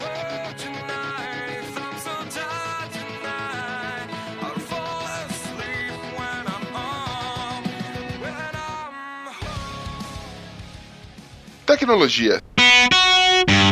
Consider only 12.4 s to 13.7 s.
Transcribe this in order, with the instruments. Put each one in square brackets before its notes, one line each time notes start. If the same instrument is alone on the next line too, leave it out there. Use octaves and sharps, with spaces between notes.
[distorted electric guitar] B3
F#4
G2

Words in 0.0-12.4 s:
Tecnologia.